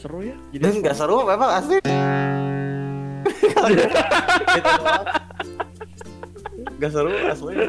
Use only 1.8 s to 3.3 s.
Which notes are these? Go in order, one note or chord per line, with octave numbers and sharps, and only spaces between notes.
C#3 F#3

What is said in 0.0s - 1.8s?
seru ya. Jadi nggak seru memang asli.